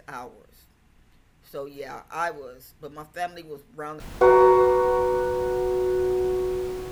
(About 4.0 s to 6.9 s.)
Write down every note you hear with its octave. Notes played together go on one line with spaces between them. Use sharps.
F#4 B4 D5 A#5